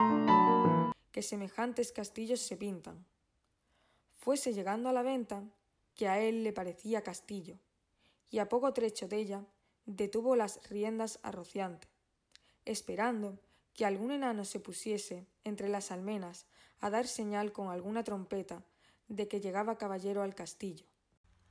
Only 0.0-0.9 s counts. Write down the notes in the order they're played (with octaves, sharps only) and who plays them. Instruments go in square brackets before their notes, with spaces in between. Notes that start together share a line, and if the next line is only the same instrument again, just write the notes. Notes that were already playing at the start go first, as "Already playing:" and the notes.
Already playing: [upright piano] A3 [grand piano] A#5 C6
[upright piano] D4
[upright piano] F#3 [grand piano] A5 B5
[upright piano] A#3
E3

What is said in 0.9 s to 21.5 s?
que semejantes castillos se pintan. Fuese llegando a la venta, que a él le parecía castillo, y a poco trecho de ella detuvo las riendas a Rociante, esperando que algún enano se pusiese entre las almenas a dar señal con alguna trompeta de que llegaba caballero al castillo.